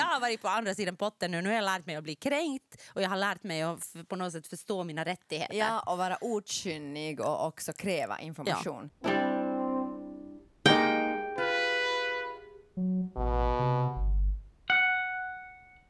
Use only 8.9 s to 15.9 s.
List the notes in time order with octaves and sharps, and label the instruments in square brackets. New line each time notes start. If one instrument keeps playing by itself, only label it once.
[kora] G3 D4 E4 [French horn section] C4
[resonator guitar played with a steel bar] G#3 A#3 D#4 [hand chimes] G4 G#4 [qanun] G5
[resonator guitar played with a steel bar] F4 [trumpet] B4
[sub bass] F#3
[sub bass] A1 [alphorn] B2
[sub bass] C3
G1
[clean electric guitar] F#5